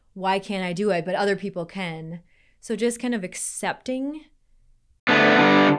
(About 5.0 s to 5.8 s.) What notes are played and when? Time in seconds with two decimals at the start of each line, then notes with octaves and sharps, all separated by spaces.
5.09 D3 A3 B3
5.38 D3 G3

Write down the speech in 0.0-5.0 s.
Why can't I do it? But other people can. So just kind of accepting,